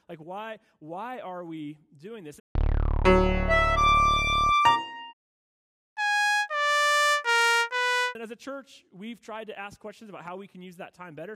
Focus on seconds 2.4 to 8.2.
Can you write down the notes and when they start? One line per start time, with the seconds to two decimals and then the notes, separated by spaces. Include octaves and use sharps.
2.55 D1
3.05 F#3
3.49 E5
3.77 D6
4.65 A#5
5.99 G#5
6.52 D5
7.26 A#4
7.73 B4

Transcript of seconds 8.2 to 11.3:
And as a church, we've tried to ask questions about how we can use that time better.